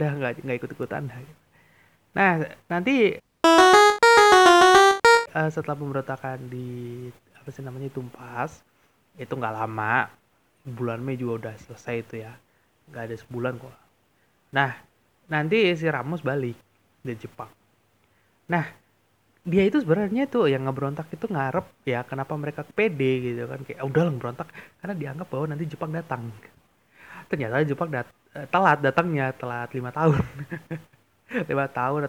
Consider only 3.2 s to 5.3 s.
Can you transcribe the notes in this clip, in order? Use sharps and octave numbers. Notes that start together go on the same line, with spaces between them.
E4
F#4
G#4
A#4
G#4
F#4
F4
F#4
G4
A#4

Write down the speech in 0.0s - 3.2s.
dah nggak nggak ikut ikutan dah gitu. nah nanti